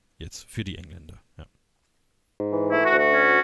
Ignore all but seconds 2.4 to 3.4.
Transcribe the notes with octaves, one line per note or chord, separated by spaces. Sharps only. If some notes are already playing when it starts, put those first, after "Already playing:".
Already playing: G#2
E3
A3 E4
F#4
D2
F#4
C#4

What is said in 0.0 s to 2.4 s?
jetzt für die Engländer. Ja,